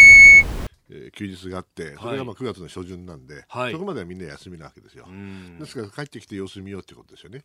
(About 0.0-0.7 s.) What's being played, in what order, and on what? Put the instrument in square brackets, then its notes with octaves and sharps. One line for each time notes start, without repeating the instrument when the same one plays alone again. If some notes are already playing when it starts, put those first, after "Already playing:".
Already playing: [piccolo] C#7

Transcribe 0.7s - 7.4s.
えー、休日があって、それがまあ9月の初旬なんで、はい、そこまではみんな休みなわけですよ。ですから帰ってきて様子見ようということですよね。